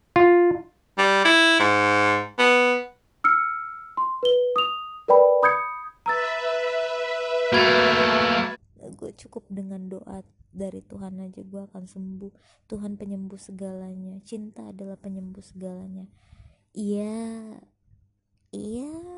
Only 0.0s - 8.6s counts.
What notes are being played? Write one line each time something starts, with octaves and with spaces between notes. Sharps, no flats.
F4
G3
E4
G#2
B3
E6 F6 C#7
C6
B4 G7
D#6 F7
A#4 B4 D5 G5 B5
B5 D#6 G6 G#6 C#7
B4 E5 A#5 E6 A6
A3 A#3 F#4 B5 G#6 A6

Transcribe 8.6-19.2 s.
gue cukup dengan doa dari Tuhan aja gue akan sembuh. Tuhan penyembuh segalanya cinta adalah penyembuh segalanya. Iya iya